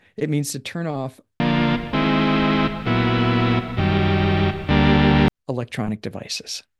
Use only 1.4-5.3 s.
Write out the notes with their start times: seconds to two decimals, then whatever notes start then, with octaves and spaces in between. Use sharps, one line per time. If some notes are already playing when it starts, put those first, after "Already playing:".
Already playing: D3 F3 A#3
1.93 D#3 G#3 C4 E4
2.86 A#2 F#3 B3 E4
3.77 F#2 D#3 G3
4.69 D2 D3 G3 A#3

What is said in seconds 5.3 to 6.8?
electronic devices